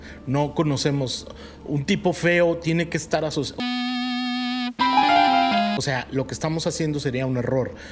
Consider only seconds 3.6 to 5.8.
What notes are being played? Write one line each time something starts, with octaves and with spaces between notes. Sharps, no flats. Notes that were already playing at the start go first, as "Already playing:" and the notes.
Already playing: B3
C4 B5
G5
G#5
D4
F5
G5
C4
F5
G#3 F5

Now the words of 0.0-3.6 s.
no conocemos. Un tipo feo tiene que estar asociado.